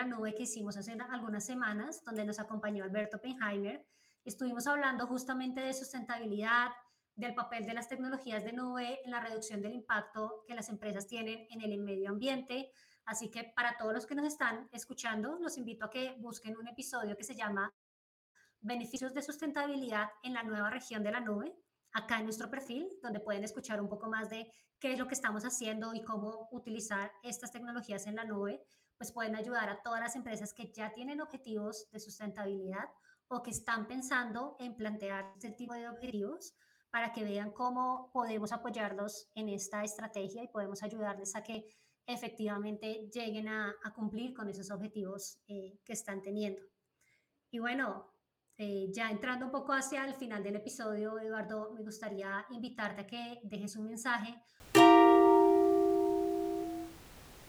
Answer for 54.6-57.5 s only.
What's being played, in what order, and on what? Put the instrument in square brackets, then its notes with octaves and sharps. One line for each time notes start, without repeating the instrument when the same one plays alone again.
[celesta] E4 F5 [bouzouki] G4 A#4 A#5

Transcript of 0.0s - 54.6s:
Nube que hicimos hace algunas semanas, donde nos acompañó Alberto Penheimer. Estuvimos hablando justamente de sustentabilidad, del papel de las tecnologías de nube en la reducción del impacto que las empresas tienen en el medio ambiente. Así que para todos los que nos están escuchando, los invito a que busquen un episodio que se llama Beneficios de sustentabilidad en la nueva región de la nube, acá en nuestro perfil, donde pueden escuchar un poco más de qué es lo que estamos haciendo y cómo utilizar estas tecnologías en la nube, pues pueden ayudar a todas las empresas que ya tienen objetivos de sustentabilidad o que están pensando en plantear este tipo de objetivos para que vean cómo podemos apoyarlos en esta estrategia y podemos ayudarles a que efectivamente lleguen a, cumplir con esos objetivos eh, que están teniendo. Y bueno, eh, ya entrando un poco hacia el final del episodio, Eduardo, me gustaría invitarte a que dejes un mensaje